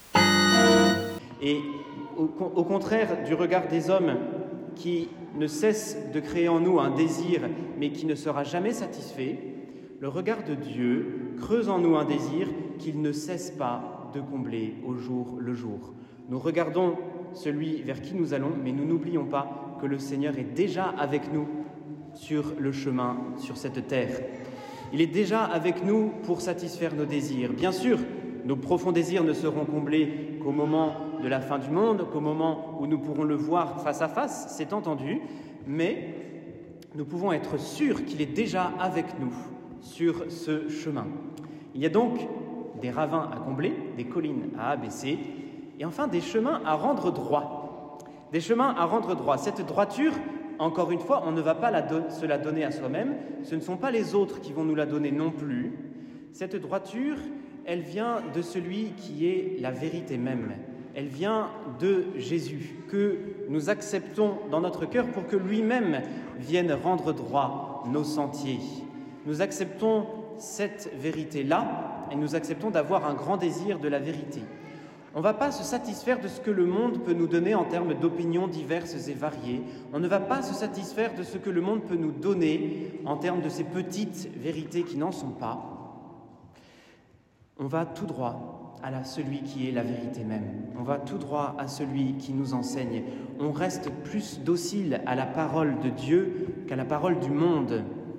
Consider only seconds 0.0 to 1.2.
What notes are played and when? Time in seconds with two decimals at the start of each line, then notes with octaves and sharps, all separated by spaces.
0.15 G2 F3 G#4 F#6 A#6
0.52 A#3 E4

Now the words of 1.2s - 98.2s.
Et au, contraire du regard des hommes qui ne cesse de créer en nous un désir, mais qui ne sera jamais satisfait, le regard de Dieu creuse en nous un désir qu'il ne cesse pas de combler au jour le jour. Nous regardons celui vers qui nous allons, mais nous n'oublions pas que le Seigneur est déjà avec nous sur le chemin, sur cette terre. Il est déjà avec nous pour satisfaire nos désirs. Bien sûr, nos profonds désirs ne seront comblés qu'au moment de la fin du monde, qu'au moment où nous pourrons le voir face à face, c'est entendu, mais nous pouvons être sûrs qu'il est déjà avec nous sur ce chemin. Il y a donc des ravins à combler, des collines à abaisser, et enfin des chemins à rendre droit. Des chemins à rendre droit. Cette droiture, encore une fois, on ne va pas se la donner à soi-même, ce ne sont pas les autres qui vont nous la donner non plus. Cette droiture, elle vient de celui qui est la vérité même elle vient de Jésus, que nous acceptons dans notre cœur pour que lui-même vienne rendre droit nos sentiers. Nous acceptons cette vérité-là et nous acceptons d'avoir un grand désir de la vérité. On ne va pas se satisfaire de ce que le monde peut nous donner en termes d'opinions diverses et variées. On ne va pas se satisfaire de ce que le monde peut nous donner en termes de ces petites vérités qui n'en sont pas. On va tout droit à celui qui est la vérité même. On va tout droit à celui qui nous enseigne. On reste plus docile à la parole de Dieu qu'à la parole du monde.